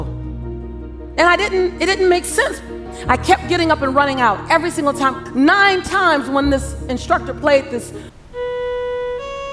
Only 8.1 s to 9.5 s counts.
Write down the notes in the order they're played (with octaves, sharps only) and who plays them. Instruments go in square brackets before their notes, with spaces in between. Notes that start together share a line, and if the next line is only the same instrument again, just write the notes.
[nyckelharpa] B4
C#5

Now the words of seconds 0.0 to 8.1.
And I didn't, it didn't make sense. I kept getting up and running out every single time. Nine times when this instructor played this